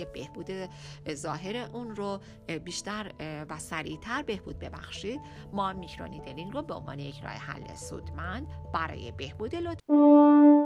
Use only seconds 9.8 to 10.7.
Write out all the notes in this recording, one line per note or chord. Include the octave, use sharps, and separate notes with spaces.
D4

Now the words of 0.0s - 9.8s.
بهبود ظاهر اون رو بیشتر و سریعتر بهبود ببخشید. ما میکرونیدلین رو به عنوان یک راه حل سودمند برای بهبود